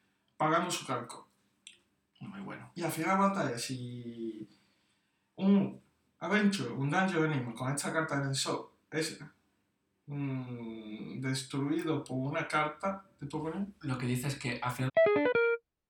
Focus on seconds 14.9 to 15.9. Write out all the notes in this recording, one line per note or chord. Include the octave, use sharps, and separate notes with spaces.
E5
G#4
D4
B4
A#4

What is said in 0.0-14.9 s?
pagando su calco. Muy bueno. Y al final de la batalla, si un Adventure, un Dungeon con esta carta en el show es mm, destruido por una carta de tu oponente, Lo que dice es que al final